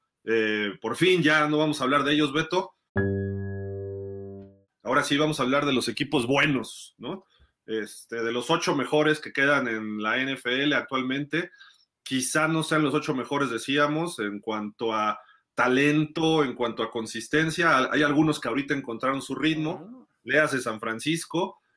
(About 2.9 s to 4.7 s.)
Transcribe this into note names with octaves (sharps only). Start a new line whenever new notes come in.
G2 G3 G#6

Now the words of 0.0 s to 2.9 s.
Eh, por fin ya no vamos a hablar de ellos, Beto.